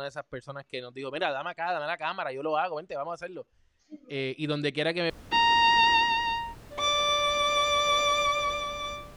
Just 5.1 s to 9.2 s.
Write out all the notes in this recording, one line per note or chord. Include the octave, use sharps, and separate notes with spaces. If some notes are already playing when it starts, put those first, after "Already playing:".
A#5
D5 D6